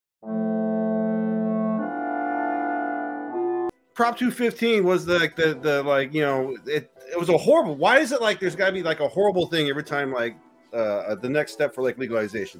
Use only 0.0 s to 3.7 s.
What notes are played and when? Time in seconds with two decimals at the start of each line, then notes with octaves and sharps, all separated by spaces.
0.23 A2 F3 A3
1.76 A2 E3 B3 D4 F4
3.28 B2 G#3 C4 F4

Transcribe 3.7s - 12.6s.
Prop two fifteen was the, like the the like you know it it was a horrible. Why is it like there's got to be like a horrible thing every time like uh the next step for like legalization?